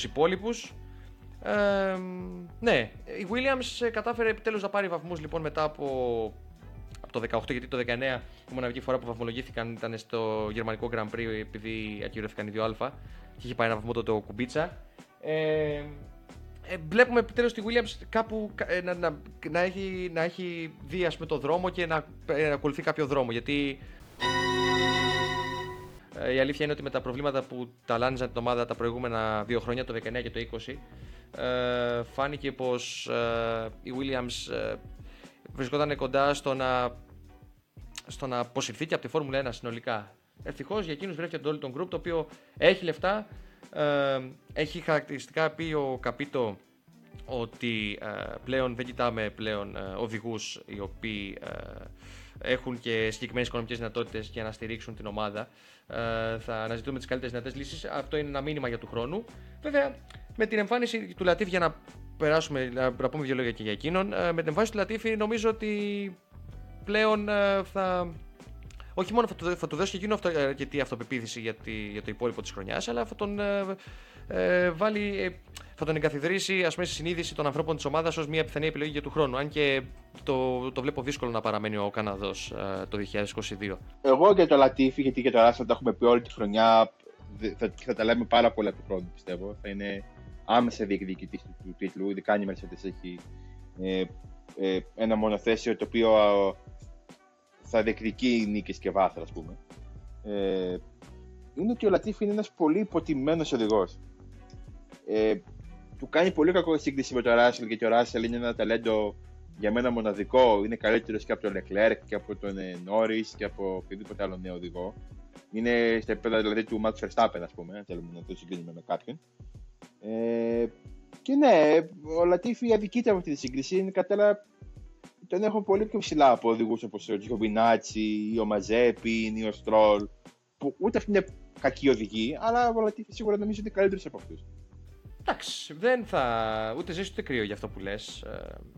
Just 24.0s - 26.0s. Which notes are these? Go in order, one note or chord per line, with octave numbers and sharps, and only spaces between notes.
G1 C4 F#4 B5 A#6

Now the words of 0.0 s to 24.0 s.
υπόλοιπους. Ε, ναι, η Williams κατάφερε επιτέλους να πάρει βαθμούς λοιπόν μετά από το 18, γιατί το 19 η μοναδική φορά που βαθμολογήθηκαν ήταν στο γερμανικό Grand Prix επειδή ακυρώθηκαν οι δύο Α και είχε πάει ένα βαθμό τότε ο Κουμπίτσα. Ε, ε, βλέπουμε επιτέλους τη Williams κάπου ε, να, να, να, έχει, να έχει δει ας πούμε, το δρόμο και να, ε, να ακολουθεί κάποιο δρόμο. Γιατί